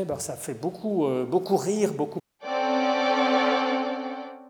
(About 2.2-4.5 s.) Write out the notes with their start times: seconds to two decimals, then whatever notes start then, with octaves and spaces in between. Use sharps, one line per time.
2.44 C4 C#4 A4 D5 F#5 G5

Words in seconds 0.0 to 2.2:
ben, ça fait beaucoup, euh, beaucoup rire, beaucoup